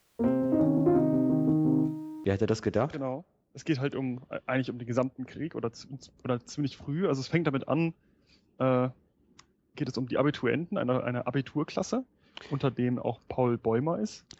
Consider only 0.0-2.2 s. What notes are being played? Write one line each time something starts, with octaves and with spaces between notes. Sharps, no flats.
A#3
C3 C4
C3
D#4
D#3 C#4
D#3
F4
C3 D#4
C3
D#3
D#3
C3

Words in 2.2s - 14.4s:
Wer hätte das gedacht? Genau. Es geht halt um äh, eigentlich um den gesamten Krieg oder oder ziemlich früh. Also es fängt damit an. Äh, geht es um die Abiturienten einer einer Abiturklasse, unter denen auch Paul Bäumer ist.